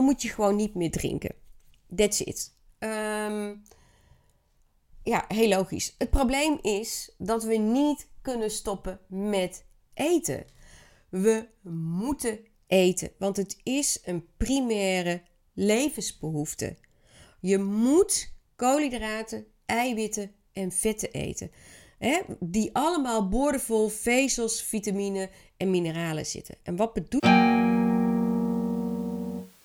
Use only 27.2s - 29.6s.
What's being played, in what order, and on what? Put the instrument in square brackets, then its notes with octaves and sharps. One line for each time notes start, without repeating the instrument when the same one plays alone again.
[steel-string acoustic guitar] E2 F#3 A#3 D#5 G5 G#5